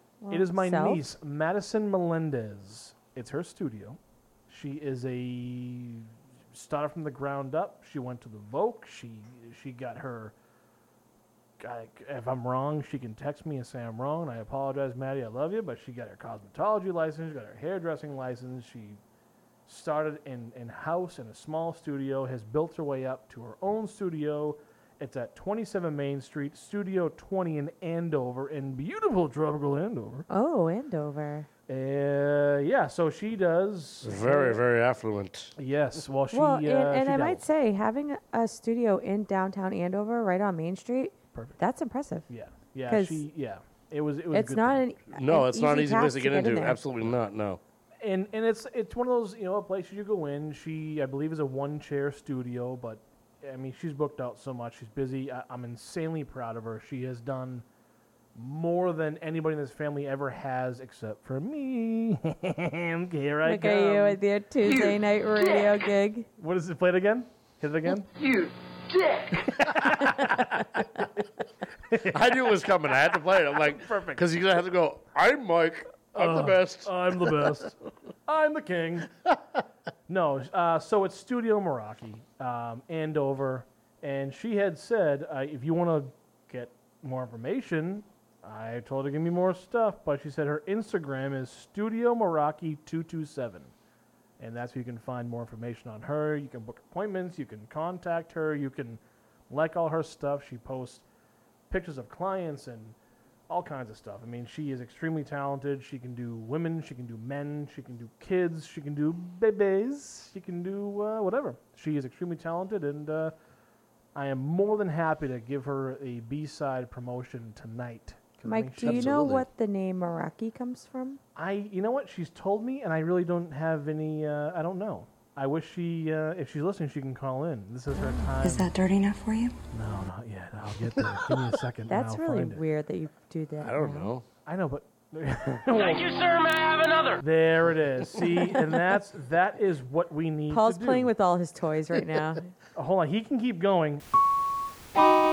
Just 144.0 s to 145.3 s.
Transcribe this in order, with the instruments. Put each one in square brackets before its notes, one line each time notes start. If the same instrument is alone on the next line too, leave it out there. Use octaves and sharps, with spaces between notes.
[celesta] C#6
[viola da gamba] D#4 F#4 [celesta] G5 B5 D6